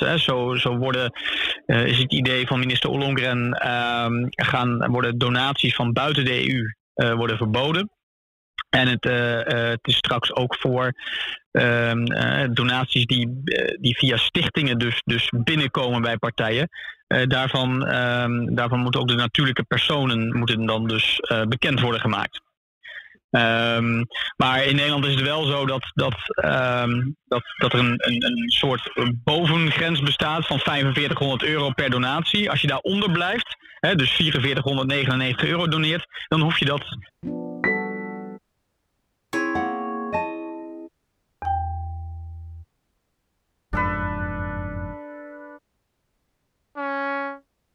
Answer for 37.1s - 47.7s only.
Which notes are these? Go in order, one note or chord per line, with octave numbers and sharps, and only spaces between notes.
F3 B3 D4
G3 F#4 A4 B6
C4 E4 G#4 C#5
A#3 F#5
D#5 A5 A#6 D#7
E2 G5
F#1 F2 G#2 D4 A4 B4
C#4